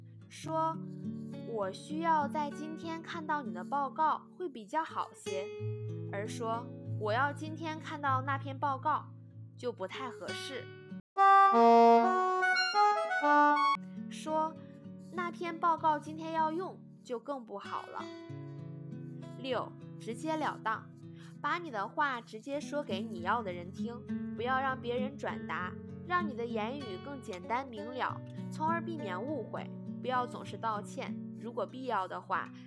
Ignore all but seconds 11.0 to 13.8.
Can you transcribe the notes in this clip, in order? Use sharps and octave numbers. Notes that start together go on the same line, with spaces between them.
G4
A#3
F#4
F#5
F6
G#4
E5
F#5
D4
C#6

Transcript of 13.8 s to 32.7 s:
说，那篇报告今天要用就更不好了。六，直截了当。把你的话直接说给你要的人听，不要让别人转达，让你的言语更简单明了，从而避免误会。不要总是道歉，如果必要的话，